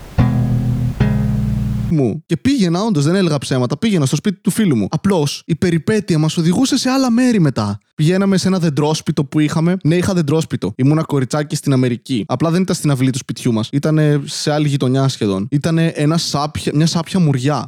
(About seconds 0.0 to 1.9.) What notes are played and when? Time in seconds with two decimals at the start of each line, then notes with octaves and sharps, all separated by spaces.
0.18 D#1 B2 G#3
1.00 A#1 C#3 G#3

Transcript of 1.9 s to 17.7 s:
μου. Και πήγαινα, όντως, δεν έλεγα ψέματα, πήγαινα στο σπίτι του φίλου μου. Απλώς η περιπέτεια μας οδηγούσε σε άλλα μέρη μετά. Πηγαίναμε σε ένα δεντρόσπιτο που είχαμε. Ναι, είχα δεντρόσπιτο. Ήμουνα κοριτσάκι στην Αμερική. Απλά δεν ήταν στην αυλή του σπιτιού μας. Ήταν σε άλλη γειτονιά σχεδόν. Ήταν ένα σάπια, μια σάπια μουριά.